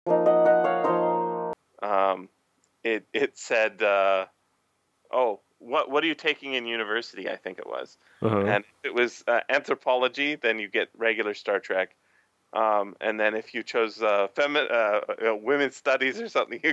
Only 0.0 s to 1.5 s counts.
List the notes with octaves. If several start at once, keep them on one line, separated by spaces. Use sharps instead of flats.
F3 A#3 D#4
D#5 F#5
D#5 F#5
C#5 F5
F3 A#3 D#4 C5 D#5